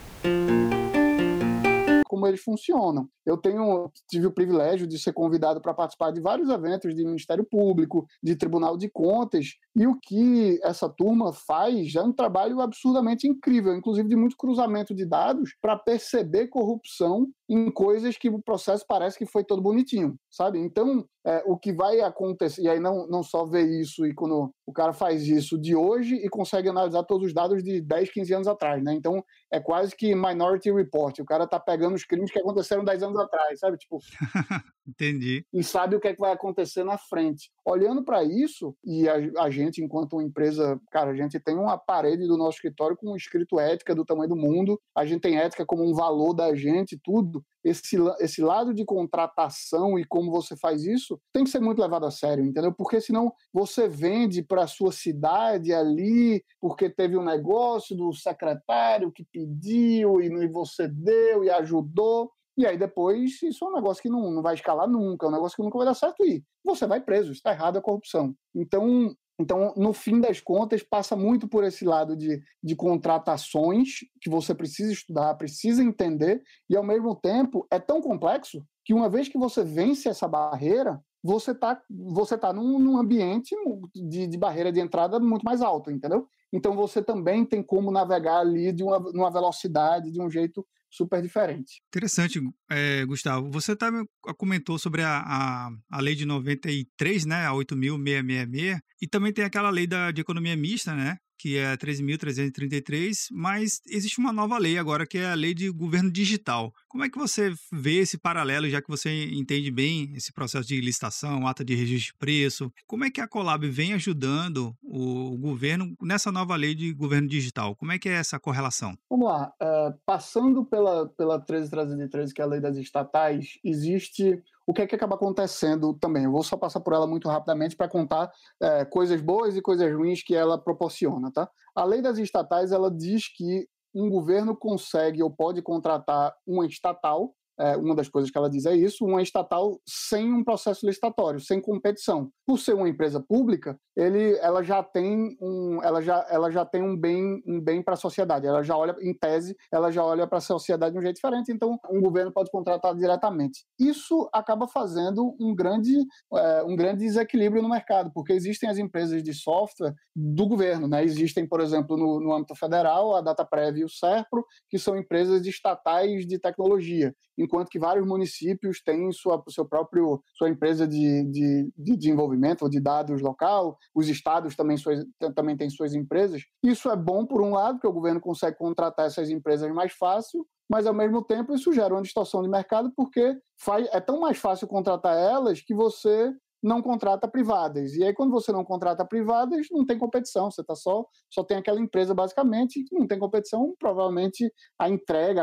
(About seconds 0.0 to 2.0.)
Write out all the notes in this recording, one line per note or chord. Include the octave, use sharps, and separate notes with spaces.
F3
A#2
G4
D4
F3
A#2
G4
D4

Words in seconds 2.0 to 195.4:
como eles funcionam. Eu tenho tive o privilégio de ser convidado para participar de vários eventos de Ministério Público, de Tribunal de Contas, e o que essa turma faz é um trabalho absurdamente incrível, inclusive de muito cruzamento de dados para perceber corrupção em coisas que o processo parece que foi todo bonitinho, sabe? Então, é, o que vai acontecer, e aí não, não só ver isso e quando o cara faz isso de hoje e consegue analisar todos os dados de 10, 15 anos atrás, né? Então, é quase que Minority Report, o cara tá pegando os crimes que aconteceram 10 anos atrás, sabe? Tipo, Entendi. E sabe o que é que vai acontecer na frente. Olhando para isso, e a, a, gente, enquanto empresa, cara, a gente tem uma parede do nosso escritório com um escrito ética do tamanho do mundo, a gente tem ética como um valor da gente, tudo esse, esse lado de contratação e como você faz isso tem que ser muito levado a sério, entendeu? Porque senão você vende para a sua cidade ali, porque teve um negócio do secretário que pediu e você deu e ajudou. E aí depois isso é um negócio que não, não vai escalar nunca, é um negócio que nunca vai dar certo e você vai preso, está errado a corrupção. Então, Então, no fim das contas, passa muito por esse lado de, de contratações que você precisa estudar, precisa entender, e ao mesmo tempo é tão complexo que uma vez que você vence essa barreira, você está você tá num, num ambiente de, de, barreira de entrada muito mais alto, entendeu? Então você também tem como navegar ali de uma, numa velocidade, de um jeito super diferente. Interessante, é, Gustavo. Você tá, comentou sobre a, a, a lei de 93, né, a 8.666, e também tem aquela lei da, de economia mista, né, que é 13.333, mas existe uma nova lei agora, que é a lei de governo digital. Como é que você vê esse paralelo, já que você entende bem esse processo de licitação, ata de registro de preço? Como é que a Colab vem ajudando o governo nessa nova lei de governo digital? Como é que é essa correlação? Vamos lá. Uh, passando pela, pela 13.313, que é a lei das estatais, existe o que é que acaba acontecendo também. Eu vou só passar por ela muito rapidamente para contar é, coisas boas e coisas ruins que ela proporciona, tá? A lei das estatais ela diz que um governo consegue ou pode contratar uma estatal é, uma das coisas que ela diz é isso, uma estatal sem um processo licitatório, sem competição. Por ser uma empresa pública, ele, ela já tem um, ela já, ela já tem um bem, um bem para a sociedade. Ela já olha, em tese, ela já olha para a sociedade de um jeito diferente. Então, um governo pode contratar diretamente. Isso acaba fazendo um grande, é, um grande desequilíbrio no mercado, porque existem as empresas de software do governo, né? Existem, por exemplo, no, no âmbito federal, a DataPrev e o Serpro, que são empresas estatais de tecnologia enquanto que vários municípios têm sua, seu próprio, sua empresa de, de, de desenvolvimento ou de dados local, os estados também, suas, também têm suas empresas. Isso é bom, por um lado, que o governo consegue contratar essas empresas mais fácil, mas ao mesmo tempo isso gera uma distorção de mercado porque faz, é tão mais fácil contratar elas que você não contrata privadas. E aí, quando você não contrata privadas, não tem competição. Você tá só, só tem aquela empresa, basicamente, que não tem competição, provavelmente a entrega,